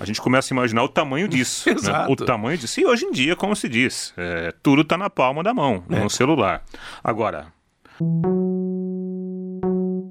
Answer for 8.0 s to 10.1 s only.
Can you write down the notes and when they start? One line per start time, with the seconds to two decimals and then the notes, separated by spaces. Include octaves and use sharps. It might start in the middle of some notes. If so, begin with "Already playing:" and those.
Already playing: E3
8.24 F#3
9.63 F#3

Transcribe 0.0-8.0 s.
A gente começa a imaginar o tamanho disso. né? O tamanho disso. E hoje em dia, como se diz, é, tudo está na palma da mão, é. no celular. Agora,